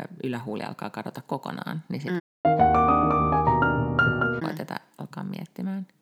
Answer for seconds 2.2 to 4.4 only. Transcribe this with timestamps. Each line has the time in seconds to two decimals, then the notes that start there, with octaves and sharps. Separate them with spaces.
2.45 D#3 F5
2.59 D#2 F#5
2.74 A#3 D6
2.88 D4 D#6
3.03 D#3
3.11 D6
3.18 D#2
3.32 A#3 G#5
3.47 B2 A#5
3.62 D4 F6
3.77 B2
3.92 A#3
3.99 F6
4.06 B2
4.21 A#3 F6